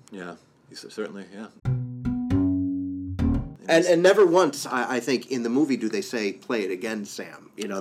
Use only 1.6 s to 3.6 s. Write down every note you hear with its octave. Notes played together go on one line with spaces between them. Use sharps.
B2
B3
F#2
D#1
D#3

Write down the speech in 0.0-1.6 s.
Yeah, he's certainly yeah.